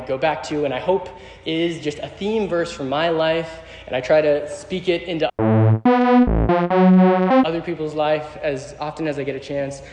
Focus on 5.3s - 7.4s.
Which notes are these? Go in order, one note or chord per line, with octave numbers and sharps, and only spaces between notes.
A2
B3
A1
F3
F#3
C4